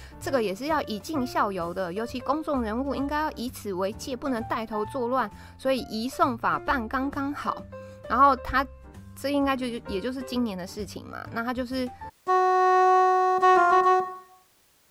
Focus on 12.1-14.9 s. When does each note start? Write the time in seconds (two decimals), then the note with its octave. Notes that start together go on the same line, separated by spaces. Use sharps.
12.28 F#4
13.42 F#4
13.56 F4
13.71 F#4
13.84 F#4